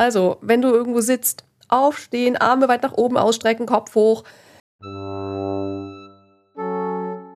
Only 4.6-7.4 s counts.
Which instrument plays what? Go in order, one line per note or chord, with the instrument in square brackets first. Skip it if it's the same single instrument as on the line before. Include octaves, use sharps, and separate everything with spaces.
[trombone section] G2 [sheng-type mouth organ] E6
[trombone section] F#3 C#4 [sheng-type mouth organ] A4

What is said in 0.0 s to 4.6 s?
Also wenn du irgendwo sitzt, aufstehen, Arme weit nach oben ausstrecken, Kopf hoch,